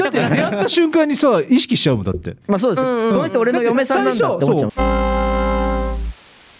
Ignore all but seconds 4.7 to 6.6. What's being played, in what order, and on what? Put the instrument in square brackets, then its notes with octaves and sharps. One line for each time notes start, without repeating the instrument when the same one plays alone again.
[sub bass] A1 [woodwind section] G3 C#4 [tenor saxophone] C4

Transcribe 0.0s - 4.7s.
だって出会った瞬間にさ、意識しちゃうもんだって。まあそうですこの人俺の嫁さんなんだって思っちゃう。